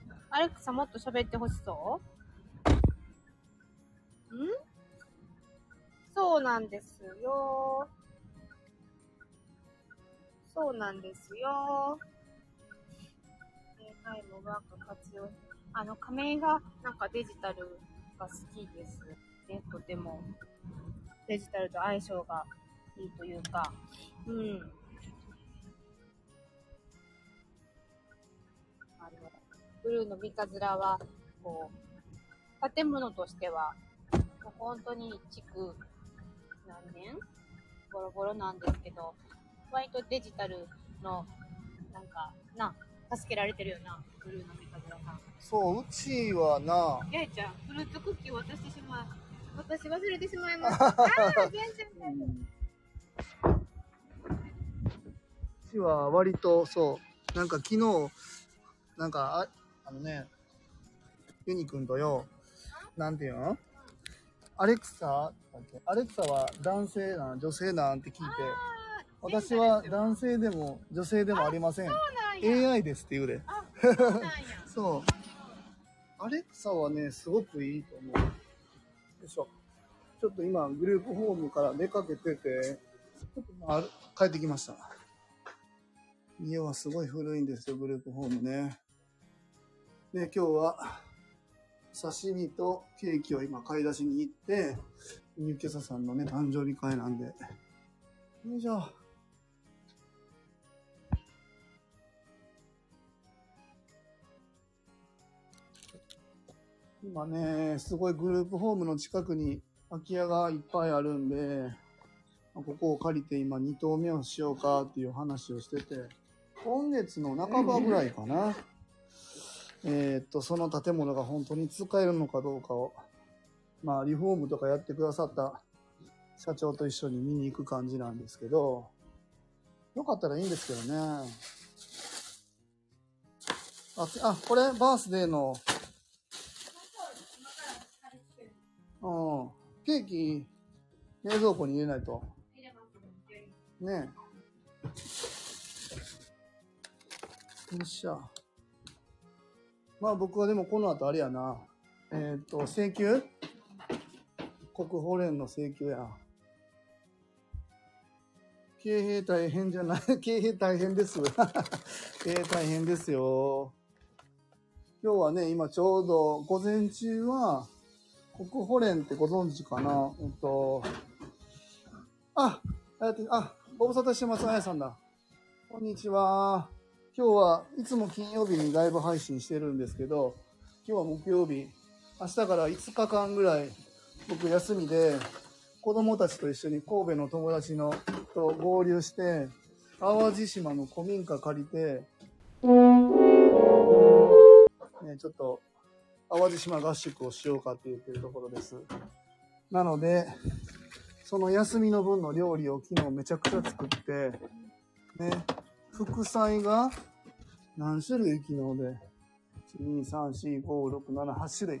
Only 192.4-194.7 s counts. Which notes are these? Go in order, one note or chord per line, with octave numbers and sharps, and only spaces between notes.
B3
C4 C#4 D#4 F#4 G4 A4
D2 G2 B2 A#4 C#5
F3 F#3 G#3 A#4
A4 C5